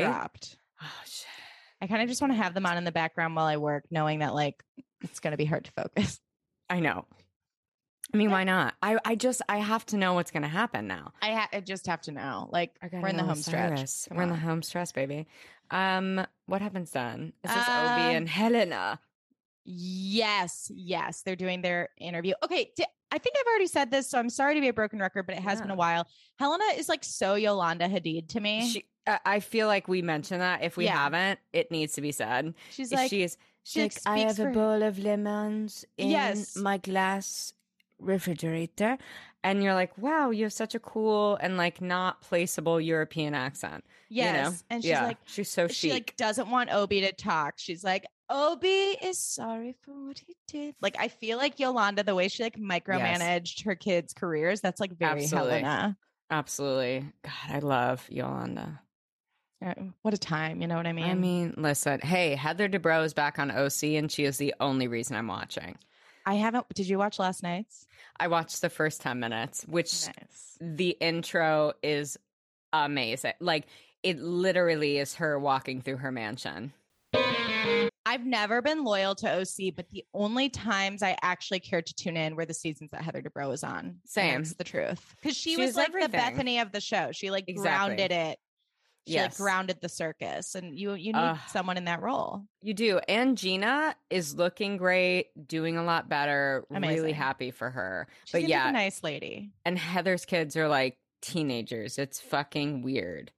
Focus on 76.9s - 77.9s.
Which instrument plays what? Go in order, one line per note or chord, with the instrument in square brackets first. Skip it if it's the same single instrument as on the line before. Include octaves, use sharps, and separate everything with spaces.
[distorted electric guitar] B3 [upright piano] C5
[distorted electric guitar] A#3
A3
[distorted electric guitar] G#3 [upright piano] A#4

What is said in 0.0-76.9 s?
dropped. Oh shit. I kind of just want to have them on in the background while I work, knowing that like it's going to be hard to focus. I know. I mean, why not? I I just I have to know what's going to happen now. I, ha- I just have to know. Like we're in the home stretch. We're in the home stretch, baby. Um, what happens then? Is this Uh, Obie and Helena? Yes, yes, they're doing their interview. Okay, di- I think I've already said this, so I'm sorry to be a broken record, but it has Yeah. been a while. Helena is like so Yolanda Hadid to me. She, I feel like we mentioned that. If we Yeah. haven't, it needs to be said. she's like, she is. she like, I have a bowl of lemons in Yes. my glass refrigerator. and you're like, wow, you have such a cool and like not placeable European accent. yes, you know? and she's Yeah, like, she's so she chic. like doesn't want Obie to talk. She's like, Obie is sorry for what he did. Like, I feel like Yolanda, the way she like micromanaged her kids' careers, that's like very Absolutely. Helena. Absolutely. God, I love Yolanda. Uh, What a time, you know what I mean? I mean, listen, hey, Heather Dubrow is back on OC, and she is the only reason I'm watching. I haven't. Did you watch last night's? I watched the first 10 minutes, which Nice. the intro is amazing. Like, it literally is her walking through her mansion.